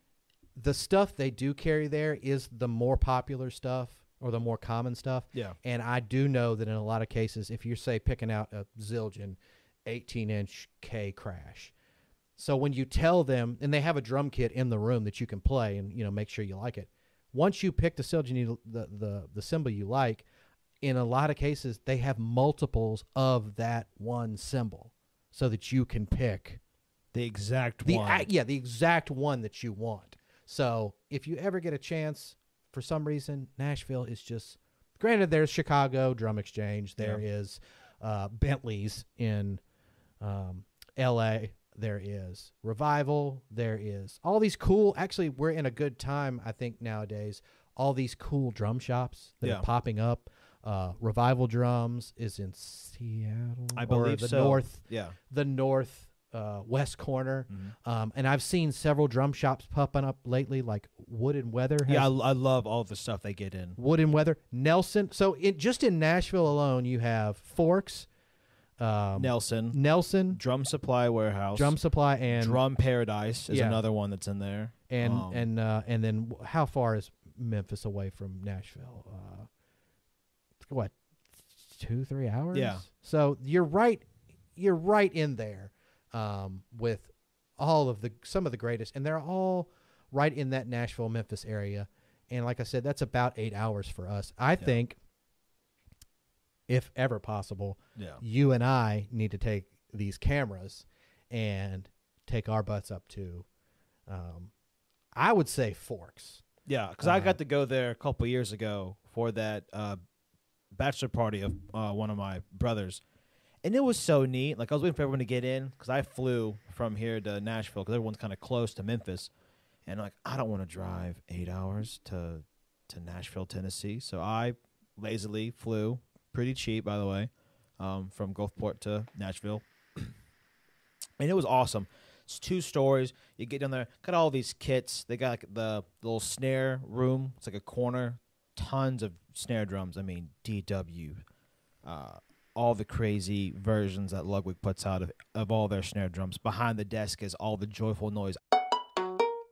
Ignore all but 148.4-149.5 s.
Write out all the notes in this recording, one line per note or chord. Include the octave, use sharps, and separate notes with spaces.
F#5
B5
F#3
A#4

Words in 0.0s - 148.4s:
the stuff they do carry there is the more popular stuff or the more common stuff. Yeah. And I do know that in a lot of cases, if you're, say, picking out a Zildjian 18 inch K crash, so when you tell them, and they have a drum kit in the room that you can play and, you know, make sure you like it. Once you pick the Zildjian, you, the, the, the cymbal you like, in a lot of cases, they have multiples of that one cymbal so that you can pick the exact the one. yeah the exact one that you want. So if you ever get a chance, for some reason, Nashville is just. Granted, there's Chicago Drum Exchange. There Yeah. is uh, Bentley's in um, L.A. there is Revival, there is all these cool. Actually, we're in a good time, I think nowadays. All these cool drum shops that Yeah. are popping up. Uh, Revival Drums is in Seattle, I believe the so. north, Yeah. the north uh, west corner. Mm-hmm. Um, and I've seen several drum shops popping up lately, like Wood and Weather. Has Yeah, I, I love all the stuff they get in. Wood and Weather, Nelson. So it, just in Nashville alone, you have Forks, um, Nelson, Nelson, Drum Supply Warehouse, Drum Supply, and Drum Paradise is Yeah. another one that's in there. and Um, and uh, and then wh- how far is Memphis away from Nashville? Uh, what, two three hours? Yeah. So you're right. You're right in there um, with all of the some of the greatest, and they're all right in that Nashville Memphis area. And like I said, that's about eight hours for us. I think, if ever possible, yeah, you and I need to take these cameras and take our butts up to, um, I would say Forks. yeah. Because I Uh, got to go there a couple years ago for that uh, bachelor party of uh, one of my brothers, and it was so neat. Like I was waiting for everyone to get in because I flew from here to Nashville because everyone's kind of close to Memphis, and like I don't want to drive eight hours to to Nashville, Tennessee. So I lazily flew, pretty cheap by the way, um, from Gulfport to Nashville, and it was awesome. It's two stories. You get down there, got all these kits. They got like the little snare room. It's like a corner. Tons of snare drums. I mean, DW, uh, all the crazy versions that Ludwig puts out of, of all their snare drums. Behind the desk is all the joyful noise.